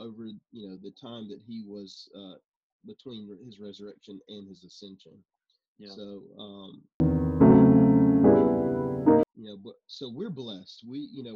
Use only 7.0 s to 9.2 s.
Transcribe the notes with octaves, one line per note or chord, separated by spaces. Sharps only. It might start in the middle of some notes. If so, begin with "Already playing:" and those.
Already playing: E2 C3 D#3
C#3 F#3 A3 C4
G3 B3 E4 G#4 B4
A#3 D#4